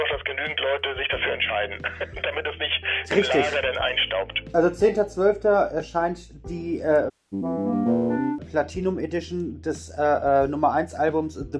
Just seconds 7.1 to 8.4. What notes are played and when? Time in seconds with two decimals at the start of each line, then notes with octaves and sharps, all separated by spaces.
7.33 G2
7.42 F2 E3
7.57 G2
7.64 A#3
7.72 G2
7.86 E2 A#2
8.08 D4
8.18 C3